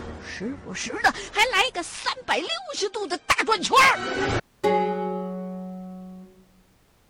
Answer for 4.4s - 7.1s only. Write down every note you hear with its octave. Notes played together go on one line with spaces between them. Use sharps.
F#3 G#4